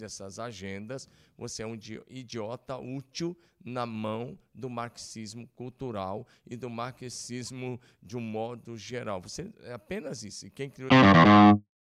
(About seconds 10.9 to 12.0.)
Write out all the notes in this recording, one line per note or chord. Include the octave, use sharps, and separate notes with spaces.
C3
G2
E2
G#2